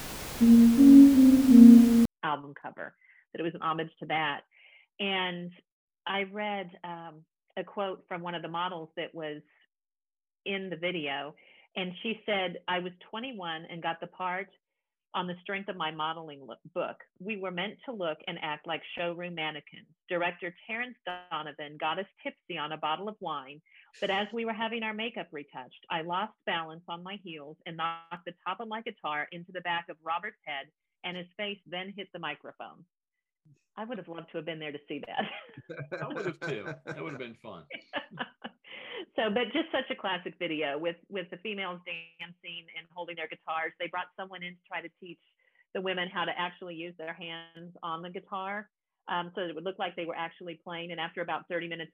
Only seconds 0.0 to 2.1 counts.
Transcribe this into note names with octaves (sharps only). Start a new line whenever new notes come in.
A#3
C#4
C4
A#3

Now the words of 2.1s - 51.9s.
album cover, that it was an homage to that. And I read um, a quote from one of the models that was in the video. And she said, I was 21 and got the part on the strength of my modeling look, book. We were meant to look and act like showroom mannequins. Director Terence Donovan got us tipsy on a bottle of wine, but as we were having our makeup retouched, I lost balance on my heels and knocked the top of my guitar into the back of Robert's head, and his face then hit the microphone. I would have loved to have been there to see that. I would have too. That would have been fun. so but just such a classic video with with the females dancing and holding their guitars they brought someone in to try to teach the women how to actually use their hands on the guitar um, so it would look like they were actually playing and after about 30 minutes